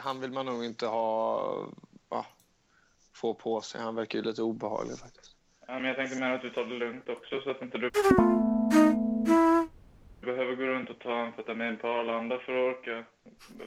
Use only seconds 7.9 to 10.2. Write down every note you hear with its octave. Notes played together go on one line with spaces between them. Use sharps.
G#4
G4
C4 F#4
A3 B3 F4
D#4
E4